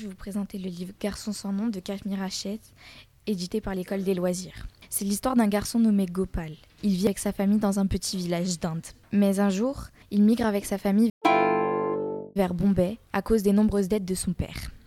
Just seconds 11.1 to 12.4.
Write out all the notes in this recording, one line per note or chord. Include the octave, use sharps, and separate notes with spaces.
G1 E4 F4 A4 G5